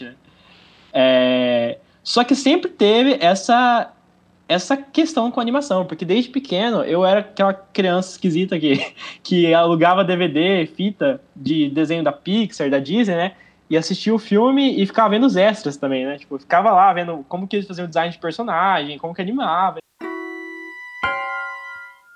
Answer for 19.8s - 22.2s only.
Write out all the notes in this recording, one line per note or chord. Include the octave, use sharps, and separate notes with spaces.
E4 F#4 B5
C#5 G5 C6 F6